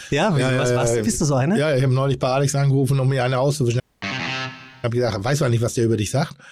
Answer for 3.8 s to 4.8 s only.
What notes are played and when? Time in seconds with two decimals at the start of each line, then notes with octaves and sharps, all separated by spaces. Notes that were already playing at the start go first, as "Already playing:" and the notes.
4.03 G2
4.11 C3
4.19 E2
4.26 C3